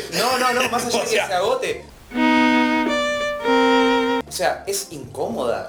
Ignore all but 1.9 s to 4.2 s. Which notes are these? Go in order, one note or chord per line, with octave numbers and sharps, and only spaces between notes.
B3 D#4
D5
C4 A#4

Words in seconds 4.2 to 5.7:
O sea, es incómoda.